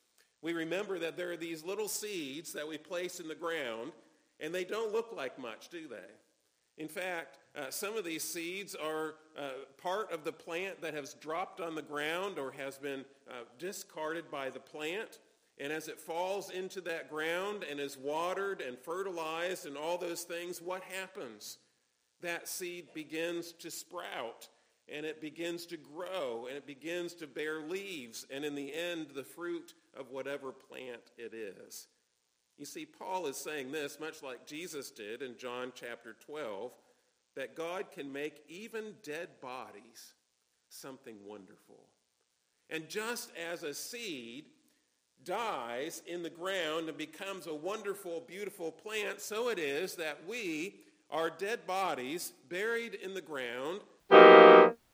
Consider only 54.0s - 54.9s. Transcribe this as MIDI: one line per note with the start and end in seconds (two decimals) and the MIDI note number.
54.12 54.63 53
54.12 54.63 54
54.12 54.63 58
54.12 54.63 59
54.12 54.63 63
54.12 54.63 67